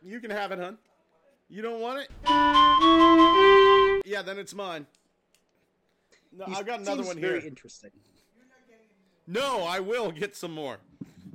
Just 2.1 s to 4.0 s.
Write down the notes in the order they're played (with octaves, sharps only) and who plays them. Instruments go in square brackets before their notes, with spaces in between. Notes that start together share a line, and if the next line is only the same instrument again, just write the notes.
[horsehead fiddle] D4 [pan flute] B5
[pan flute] C6
[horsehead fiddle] E4 [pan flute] C#6
[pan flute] C6
C6
[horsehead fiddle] G4